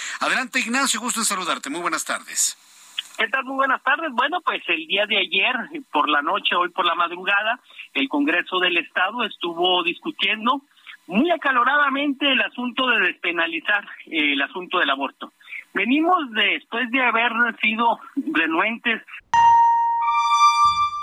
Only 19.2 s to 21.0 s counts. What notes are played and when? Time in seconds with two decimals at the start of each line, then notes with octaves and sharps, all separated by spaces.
19.34 A#5
20.03 D6